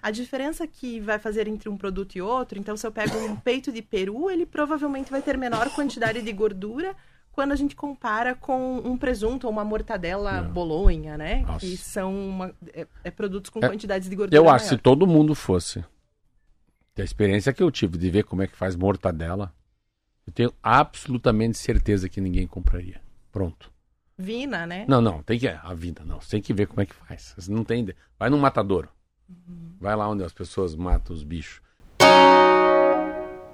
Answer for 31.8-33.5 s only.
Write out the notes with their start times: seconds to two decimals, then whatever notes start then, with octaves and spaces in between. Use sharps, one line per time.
32.00 F#3 C#4 D#4